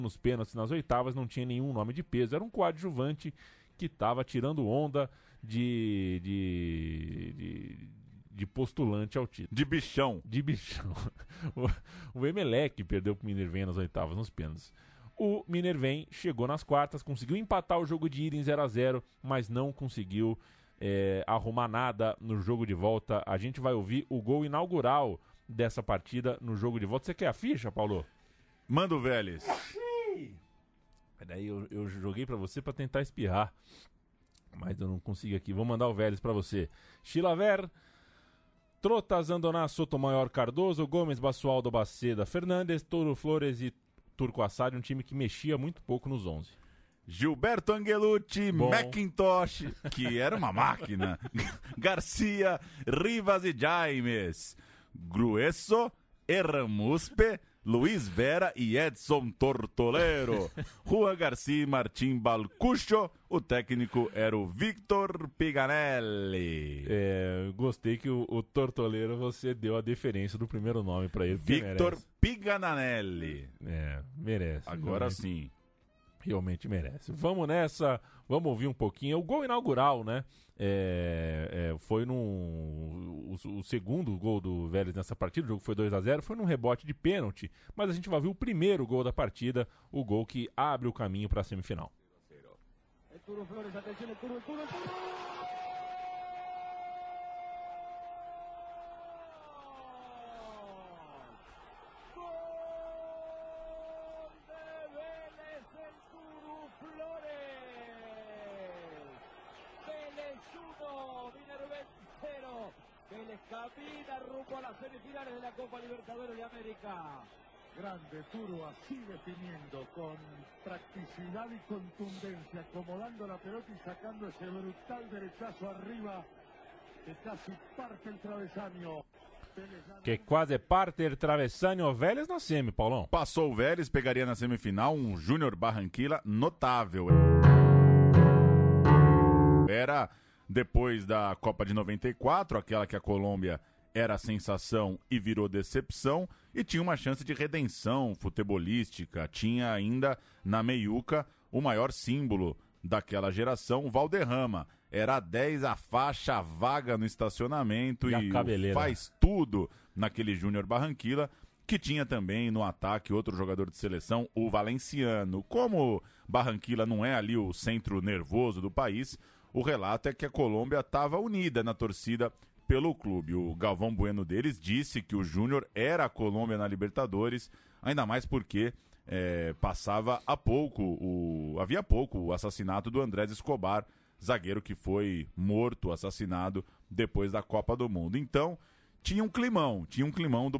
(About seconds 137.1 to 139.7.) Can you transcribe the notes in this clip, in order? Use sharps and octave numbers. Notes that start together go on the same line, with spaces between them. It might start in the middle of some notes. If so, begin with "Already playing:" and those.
Already playing: E2 C#3 E3
F#2 C#3 E3
F#2 C#3 E3
D2 D3